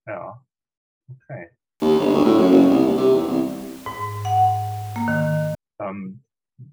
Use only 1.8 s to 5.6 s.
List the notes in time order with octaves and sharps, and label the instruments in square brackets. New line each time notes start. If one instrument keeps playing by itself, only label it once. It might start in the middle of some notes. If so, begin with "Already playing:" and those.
[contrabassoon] D#2
G1
D2
A2
F#2
F#1
C2
D#2
C3
E2
C2
[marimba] G#2
F#5
A#3
D#3